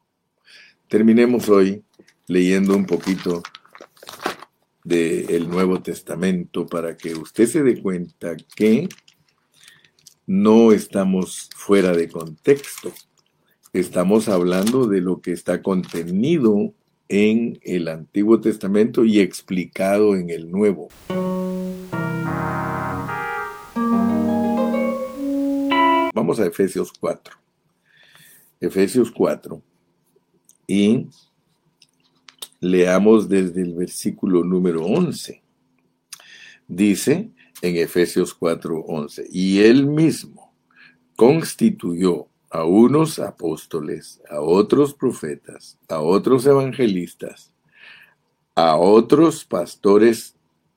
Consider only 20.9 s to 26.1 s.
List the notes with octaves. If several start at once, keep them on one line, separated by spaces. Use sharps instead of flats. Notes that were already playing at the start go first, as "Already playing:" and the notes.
F#3
C2 E3 A#4
F#2 D#3
G4 G#4 A#4
A#3
G2
D#4
G#5
G#4
C5
C#5
C#4
E4 F4 B5